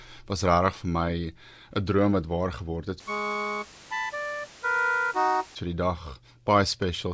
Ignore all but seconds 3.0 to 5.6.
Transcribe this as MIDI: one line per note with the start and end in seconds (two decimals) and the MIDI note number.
3.08 3.61 56
3.08 3.61 85
3.91 4.09 81
3.91 4.09 83
4.13 4.43 74
4.63 5.11 70
4.63 5.11 71
5.15 5.40 63
5.15 5.40 66